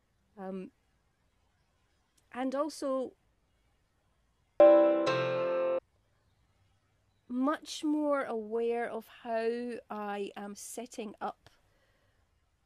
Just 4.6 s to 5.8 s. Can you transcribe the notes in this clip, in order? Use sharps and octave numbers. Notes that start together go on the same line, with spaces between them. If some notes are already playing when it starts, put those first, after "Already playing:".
Already playing: E3 G3 C4 E4
C3 F3 A3